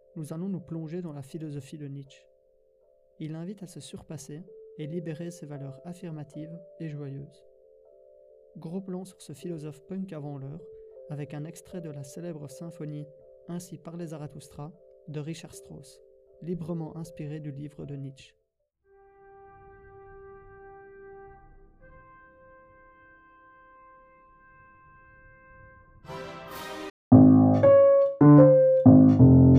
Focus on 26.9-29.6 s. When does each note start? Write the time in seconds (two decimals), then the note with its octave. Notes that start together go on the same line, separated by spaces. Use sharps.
27.12 G#1
27.63 C#5
28.21 D3
28.38 C5
28.86 G#1
29.19 F1